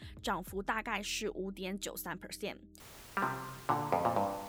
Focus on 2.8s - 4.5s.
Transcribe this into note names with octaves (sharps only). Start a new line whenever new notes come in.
G3
C3 F3
A#2 D3
F2
A#2
G2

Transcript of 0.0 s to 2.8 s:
涨幅大概是五点九三 percent。